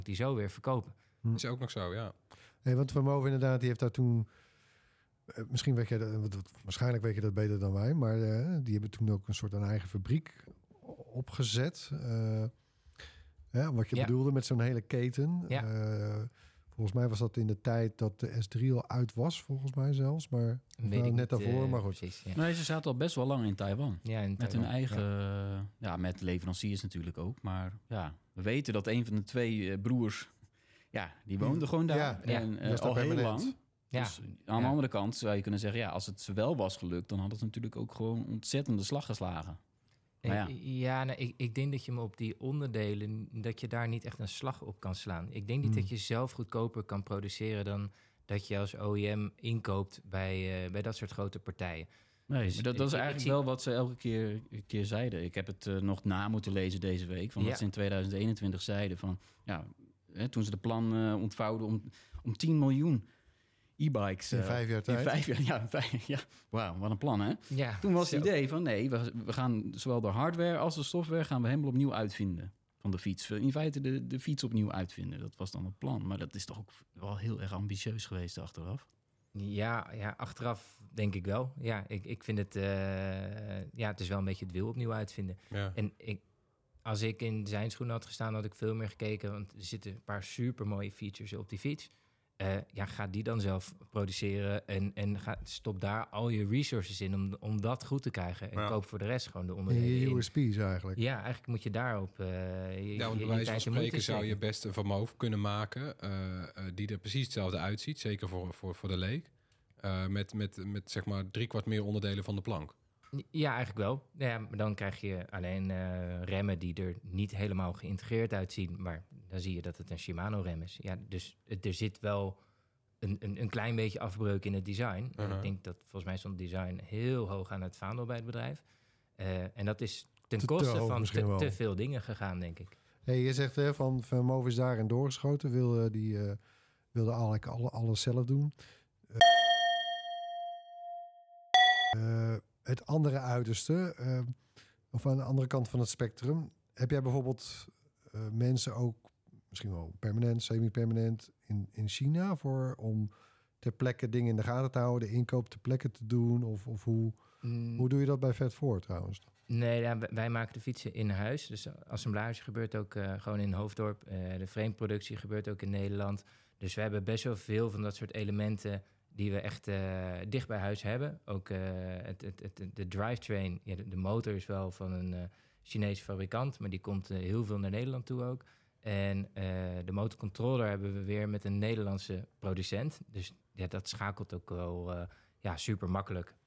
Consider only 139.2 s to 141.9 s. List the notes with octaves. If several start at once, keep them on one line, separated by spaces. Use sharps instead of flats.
F5
F#5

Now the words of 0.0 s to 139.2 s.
die zo weer verkopen. Is ook nog zo, ja. Nee, want Van Moven inderdaad, die heeft daar toen... Misschien weet je dat, waarschijnlijk weet je dat beter dan wij, maar eh, die hebben toen ook een soort een eigen fabriek opgezet. Ja, wat je Ja. bedoelde met zo'n hele keten. Ja. Eh, volgens mij was dat in de tijd dat de S3 al uit was, volgens mij zelfs. Maar Weet nou, ik net niet, daarvoor, eh, maar goed. Precies, ja. Nee, ze zaten al best wel lang in Taiwan. Ja, in Met hun eigen, ja. ja. met leveranciers natuurlijk ook. Maar ja, we weten dat een van de twee eh, broers, ja, die woonde gewoon daar. Ja, ja. en eh, Dat is al heel permanent. lang. Ja. Dus aan de andere kant zou je kunnen zeggen, ja, als het ze wel was gelukt, dan had het natuurlijk ook gewoon ontzettende slag geslagen. Ja. Ja, nee, ik, ik denk dat je me op die onderdelen, dat je daar niet echt een slag op kan slaan. Ik denk niet Hmm. dat je zelf goedkoper kan produceren dan dat je als OEM inkoopt bij, eh, bij dat soort grote partijen. Nee, Dus dat, dat is eigenlijk zie- wel wat ze elke keer, keer zeiden. Ik heb het eh, nog na moeten lezen deze week. Van Ja. wat ze in 2021 zeiden. Van, ja, hè, toen ze de plan eh, ontvouwden om, om 10 miljoen e-bikes. In eh, vijf jaar in tijd. vijf jaar, ja, vijf, ja. wauw, wat een plan hè. Ja, Toen was zo. het idee van nee, we, we gaan zowel de hardware als de software gaan we helemaal opnieuw uitvinden van de fiets. In feite de, de fiets opnieuw uitvinden. Dat was dan het plan. Maar dat is toch ook wel heel erg ambitieus geweest achteraf. Ja, ja, achteraf denk ik wel. Ja, ik, ik vind het... eh, ja, het is wel een beetje het wiel opnieuw uitvinden. Ja. En ik, als ik in zijn schoenen had gestaan, had ik veel meer gekeken. Want er zitten een paar super mooie features op die fiets. Eh, ja, ga die dan zelf produceren en, en ga, stop daar al je resources in om, om dat goed te krijgen. En Ja. koop voor de rest gewoon de In onderdelen je. USP's eigenlijk. Ja, eigenlijk moet je daarop eh je, Ja, want je- bij je wijze van spreken zou je best een vermoof kunnen maken... eh, eh, die er precies hetzelfde uitziet, zeker voor, voor, voor de leek. Eh, met, met, met zeg maar drie kwart meer onderdelen van de plank. Ja, eigenlijk wel. Ja, maar dan krijg je alleen eh, remmen die er niet helemaal geïntegreerd uitzien. Maar dan zie je dat het een Shimano-rem is. Ja, dus het- er zit wel een, een, een klein beetje afbreuk in het design. Uh-huh. Ik denk dat volgens mij stond design heel hoog aan het vaandel bij het bedrijf. Eh, en dat is ten Te- te koste van te, te veel dingen gegaan, denk ik. Hey, je zegt hè, van Vermoof is daarin doorgeschoten. Wil, die eh, wilde eigenlijk alle, alles zelf doen.